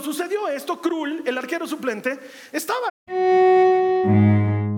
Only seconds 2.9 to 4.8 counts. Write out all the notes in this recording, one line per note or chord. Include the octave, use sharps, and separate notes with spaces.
F#4
G#2 G#3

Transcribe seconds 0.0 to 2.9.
sucedió esto, Krul, el arquero suplente, estaba